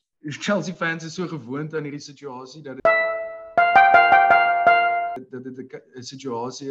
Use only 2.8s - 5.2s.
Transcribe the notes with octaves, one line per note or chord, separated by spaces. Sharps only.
E5
F5
G5
F5
G5
F5
F5